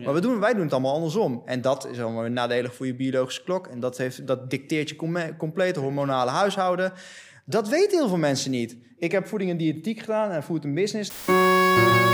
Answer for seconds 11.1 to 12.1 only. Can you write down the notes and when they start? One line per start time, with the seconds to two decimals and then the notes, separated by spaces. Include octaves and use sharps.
11.28 F#3 C#5
11.76 A#2
11.91 A#2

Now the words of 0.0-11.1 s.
Maar we doen, wij doen het allemaal andersom. En dat is allemaal weer nadelig voor je biologische klok. En dat, heeft, dat dicteert je com- complete hormonale huishouden. Dat weten heel veel mensen niet. Ik heb voeding en diëtetiek gedaan en food and business.